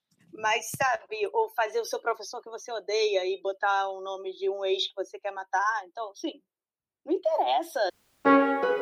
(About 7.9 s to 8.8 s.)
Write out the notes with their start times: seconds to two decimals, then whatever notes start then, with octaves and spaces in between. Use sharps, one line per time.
8.25 C#4 G4 A#4
8.62 G#4 B4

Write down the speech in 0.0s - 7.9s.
Mas, sabe, ou fazer o seu professor que você odeia e botar o nome de um ex que você quer matar. Então, sim, não interessa.